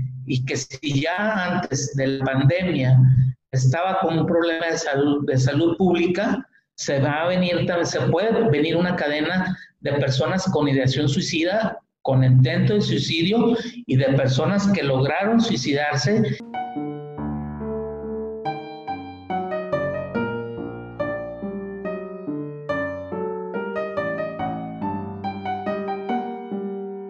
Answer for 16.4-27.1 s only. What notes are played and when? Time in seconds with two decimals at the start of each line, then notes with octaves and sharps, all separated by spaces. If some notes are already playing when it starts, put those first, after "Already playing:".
Already playing: A#3
16.54 F#5
16.76 D3
17.18 D2
17.60 A3
18.03 A3
18.45 D#3 G5
18.87 F#2 G5
19.30 F#3 F#5
19.51 D#5
19.72 F#1 D5
19.94 D#5
20.15 A#2 A#4
20.57 A#1
21.00 A#1 D5
21.42 G3
21.85 F#3 D#5
22.27 D3
22.69 F#2 D5
23.12 F#3 A4
23.54 G3 A#4
23.76 D#5
23.97 A1 D5
24.18 D#5
24.39 A1 F#5
24.81 G2 A5
25.24 G3 G5
25.45 F#5
25.66 G3 D#5
25.88 G5
26.09 A#3 F#5
26.51 G3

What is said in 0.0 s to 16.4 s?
y que si ya antes de la pandemia estaba con un problema de salud, de salud pública, se va a venir, se puede venir una cadena de personas con ideación suicida, con intento de suicidio y de personas que lograron suicidarse